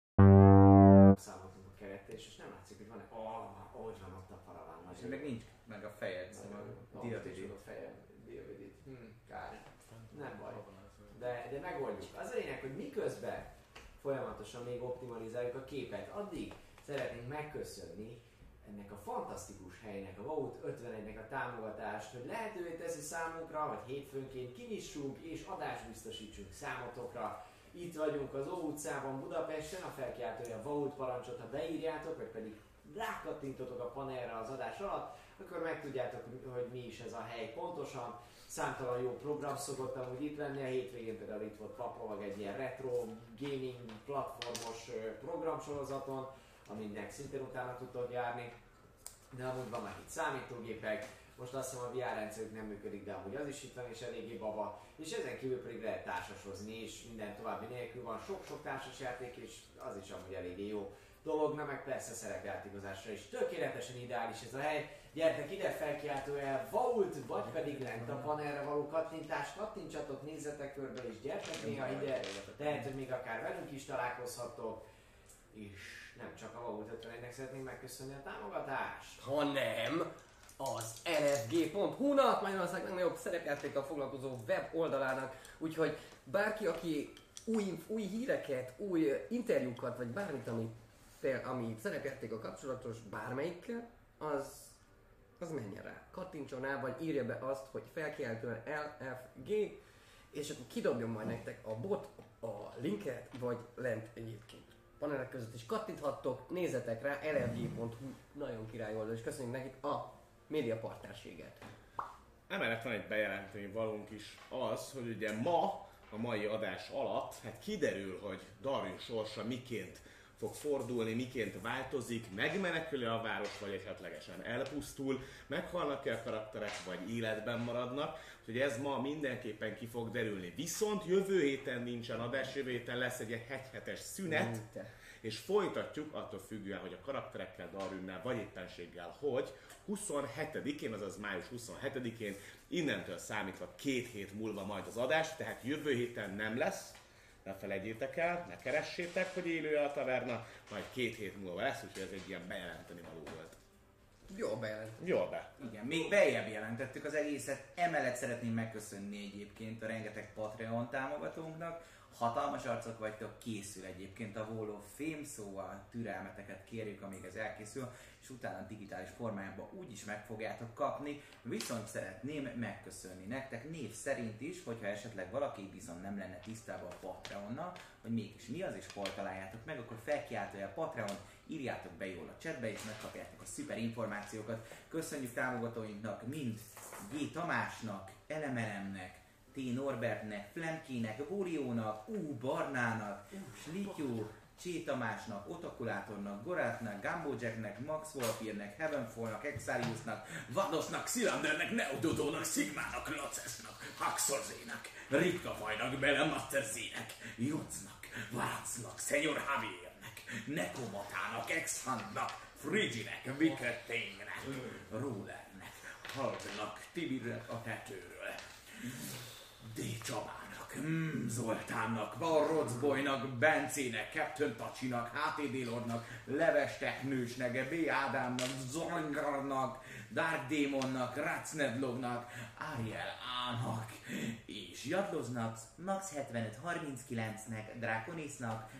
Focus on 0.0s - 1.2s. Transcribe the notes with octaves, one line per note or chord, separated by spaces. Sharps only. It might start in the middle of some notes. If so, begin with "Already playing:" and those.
G2